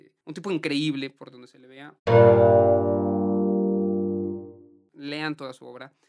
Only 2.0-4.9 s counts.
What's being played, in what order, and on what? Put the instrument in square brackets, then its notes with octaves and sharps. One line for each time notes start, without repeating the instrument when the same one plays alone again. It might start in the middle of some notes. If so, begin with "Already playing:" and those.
[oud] G2 A#2